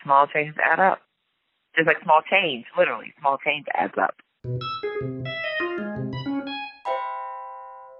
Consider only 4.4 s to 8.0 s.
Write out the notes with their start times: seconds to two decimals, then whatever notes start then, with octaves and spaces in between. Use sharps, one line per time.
4.44 B2
4.61 E6
4.83 G#4
5.01 C3
5.25 E5
5.44 D#5
5.60 F4
5.78 G#3
5.96 C3
6.13 B5
6.26 C#4
6.47 G#5
6.85 C5 E5 G5 B5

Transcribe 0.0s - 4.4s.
Small changes add up. Just like small change, literally, small change adds up.